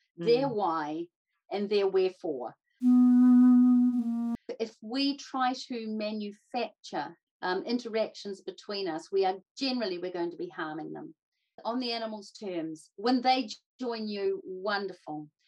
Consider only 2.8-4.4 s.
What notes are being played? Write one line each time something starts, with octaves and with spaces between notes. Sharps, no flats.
B3
B3
A#3